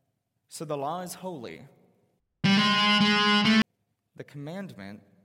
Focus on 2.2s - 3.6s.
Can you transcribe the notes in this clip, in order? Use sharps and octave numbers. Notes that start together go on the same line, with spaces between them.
G3
G#3
G#3
A3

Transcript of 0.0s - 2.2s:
So the law is holy.